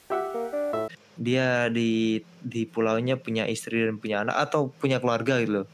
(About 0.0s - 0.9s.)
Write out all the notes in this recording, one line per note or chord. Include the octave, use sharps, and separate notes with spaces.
G4 E5 F#5
A#3
D4
A2 E5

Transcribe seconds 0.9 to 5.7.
Dia di di pulaunya punya istri dan punya anak atau punya keluarga gitu loh.